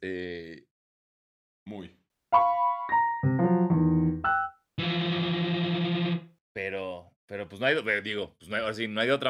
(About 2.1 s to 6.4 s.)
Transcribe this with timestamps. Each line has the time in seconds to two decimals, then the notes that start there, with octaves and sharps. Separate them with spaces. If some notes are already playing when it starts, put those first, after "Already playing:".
2.32 F5 B5 C#6
2.89 A#5 A#6
3.23 C3
3.39 F3 F#3
3.70 E2 D#3
4.24 G5 E6 F#6
4.78 E3 F3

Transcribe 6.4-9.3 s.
Pero, pero pues no hay, digo, pues no hay, ahora sí, no hay de otra